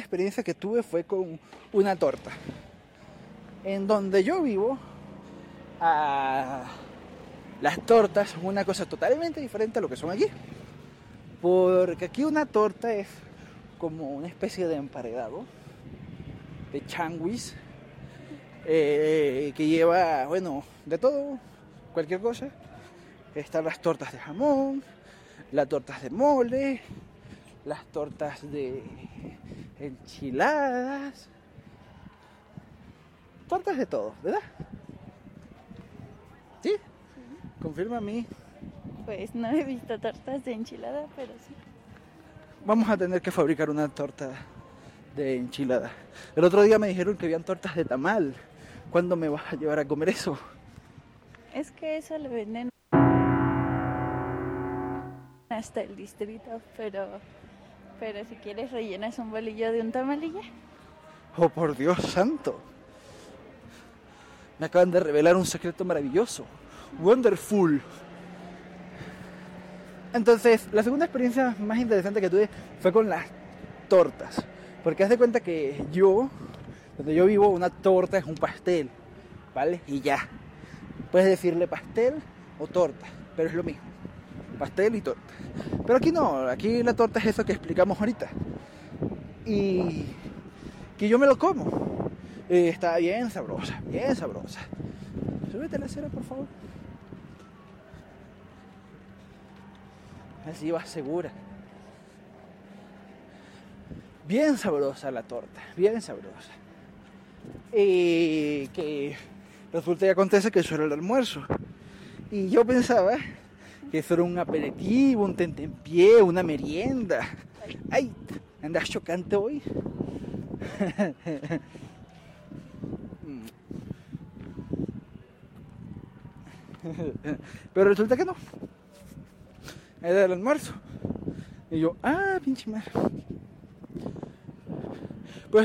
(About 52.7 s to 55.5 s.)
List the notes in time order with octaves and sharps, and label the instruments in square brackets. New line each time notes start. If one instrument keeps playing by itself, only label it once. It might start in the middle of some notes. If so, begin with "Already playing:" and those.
[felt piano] C2 F#2 B2 E4